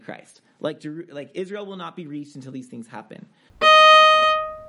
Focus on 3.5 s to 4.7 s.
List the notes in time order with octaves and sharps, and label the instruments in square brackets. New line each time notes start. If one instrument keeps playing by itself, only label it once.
[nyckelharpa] D#5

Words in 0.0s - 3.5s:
Christ. Like, like Israel will not be reached until these things happen.